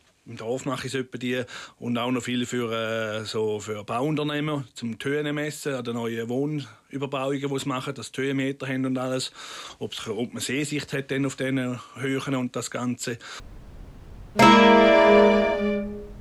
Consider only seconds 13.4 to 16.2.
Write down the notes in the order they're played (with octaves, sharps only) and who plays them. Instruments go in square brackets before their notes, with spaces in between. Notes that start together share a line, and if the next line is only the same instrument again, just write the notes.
[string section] G#3 D5 [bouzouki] A#3 E4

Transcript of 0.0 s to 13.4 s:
Im Dorf mache ich es die und auch noch viel für, äh, so für Bauunternehmen zum Tönen messen, an den neuen Wohnüberbauungen, die sie machen, dass sie Höhenmeter haben und alles. ob man Sehsicht hat dann auf diesen Höhen und das Ganze.